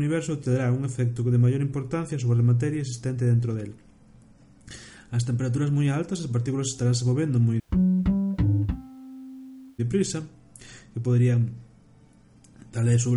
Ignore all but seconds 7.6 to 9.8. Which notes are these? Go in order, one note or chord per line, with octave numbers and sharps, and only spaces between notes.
F#3
G3
G#2 D4
C4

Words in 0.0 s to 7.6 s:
universo terá un efecto de maior importancia sobre a materia existente dentro del. As temperaturas moi altas, as partículas estarán se movendo moi